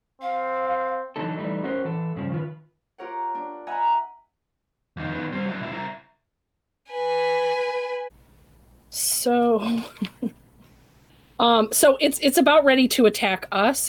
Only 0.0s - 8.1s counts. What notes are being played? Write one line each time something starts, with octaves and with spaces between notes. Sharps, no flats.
C4 F5
D3 E3 F#3 A3 D#4 A4
E3 G3 A3 D#4
C#4 F#4 A#4 C5
E3 A4
G2 C#3 F3
D#3 F4 B4
F4 G4 A#4 C#5 F#5
D4
D#5 E5 F#5 G#5 A#5 B5
F2 D#3
D#3 B3
G3 C4
F#3 E4
B1 E4
E4 A#4
B4 G#5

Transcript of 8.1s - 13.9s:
So, um, so it's it's about ready to attack us.